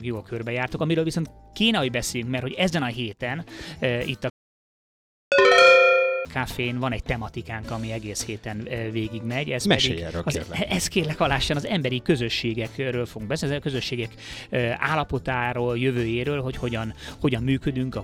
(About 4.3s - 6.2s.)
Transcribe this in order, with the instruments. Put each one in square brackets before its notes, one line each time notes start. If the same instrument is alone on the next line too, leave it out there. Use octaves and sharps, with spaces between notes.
[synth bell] C#5
G4
B4
F5
C5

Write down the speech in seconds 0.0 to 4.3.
jól körbejártuk, amiről viszont kéne, hogy beszéljünk, mert hogy ezen a héten e, itt a